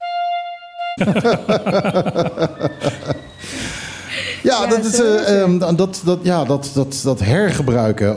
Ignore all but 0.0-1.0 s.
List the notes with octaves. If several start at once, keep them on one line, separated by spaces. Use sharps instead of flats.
F5
F5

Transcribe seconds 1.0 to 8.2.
ja, Ja, dat, is, eh, ehm, dat, dat, ja dat, dat, dat hergebruiken.